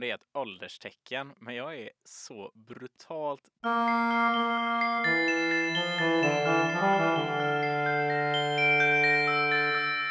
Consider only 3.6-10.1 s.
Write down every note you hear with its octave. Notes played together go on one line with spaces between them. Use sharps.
A#3 F6
C7
F6
A#3 G7
F6
C7
E3 A6
E7
A6
F3 G7
E3 A6
D3 E7
E3 F6
F3 C7
G3
F6
E3
D3 G7
F6
C7
G6
A#6
G7
D7
G6
A#6
E6
A6
E6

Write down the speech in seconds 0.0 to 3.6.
det är ett ålderstecken, men jag är så brutalt